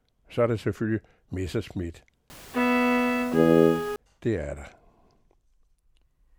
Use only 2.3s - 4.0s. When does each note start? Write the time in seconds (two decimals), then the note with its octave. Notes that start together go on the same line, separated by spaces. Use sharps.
2.54 B3 E5
3.33 E2 G#4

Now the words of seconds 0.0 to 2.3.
Så er der selvfølgelig Messerschmidt.